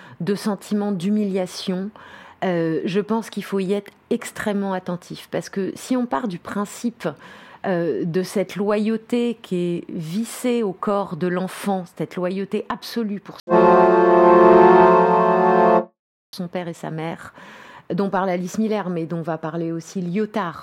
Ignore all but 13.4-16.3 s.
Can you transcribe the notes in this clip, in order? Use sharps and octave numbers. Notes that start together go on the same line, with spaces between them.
F3 F#3 A3 F4 F#4 C5